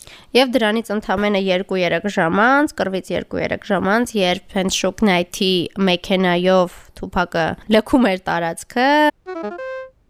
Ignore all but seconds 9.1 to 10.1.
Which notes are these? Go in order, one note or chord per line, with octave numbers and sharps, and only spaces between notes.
F#4
E4
G#3
F4
C5